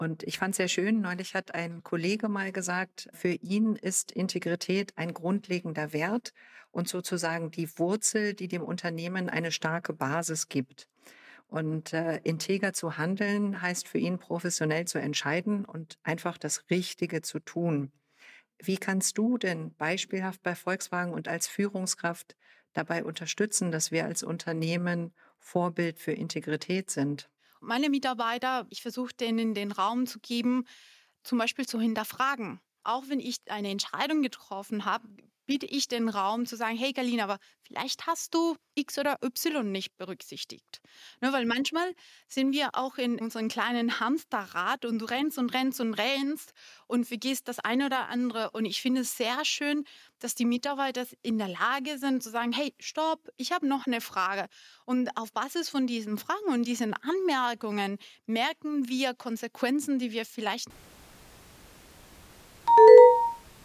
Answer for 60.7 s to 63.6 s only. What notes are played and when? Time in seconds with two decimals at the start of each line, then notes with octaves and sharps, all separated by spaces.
62.68 A#5
62.78 A4
62.88 B4
62.98 A#5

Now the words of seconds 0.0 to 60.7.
Und ich fand sehr schön, neulich hat ein Kollege mal gesagt, für ihn ist Integrität ein grundlegender Wert und sozusagen die Wurzel, die dem Unternehmen eine starke Basis gibt. Und äh, integer zu handeln heißt für ihn professionell zu entscheiden und einfach das Richtige zu tun. Wie kannst du denn beispielhaft bei Volkswagen und als Führungskraft dabei unterstützen, dass wir als Unternehmen Vorbild für Integrität sind? Meine Mitarbeiter, ich versuche denen den Raum zu geben, zum Beispiel zu hinterfragen. Auch wenn ich eine Entscheidung getroffen habe, biete ich den Raum zu sagen, hey Galina, aber vielleicht hast du X oder Y nicht berücksichtigt. Ne, weil manchmal sind wir auch in unserem kleinen Hamsterrad und du rennst und rennst und rennst und vergisst das eine oder andere. Und ich finde es sehr schön, dass die Mitarbeiter in der Lage sind zu sagen, hey, stopp, ich habe noch eine Frage. Und auf Basis von diesen Fragen und diesen Anmerkungen merken wir Konsequenzen, die wir vielleicht